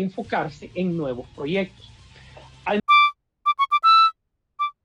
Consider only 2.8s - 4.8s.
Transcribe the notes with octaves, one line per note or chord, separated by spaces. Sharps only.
D6
D6
C#6
D6
E6
D6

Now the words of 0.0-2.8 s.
enfocarse en nuevos proyectos. Al